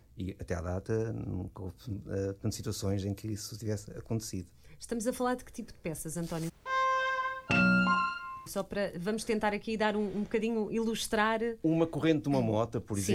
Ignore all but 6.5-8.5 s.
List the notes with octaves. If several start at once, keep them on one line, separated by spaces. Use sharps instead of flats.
C5
B1 F6 E7
C6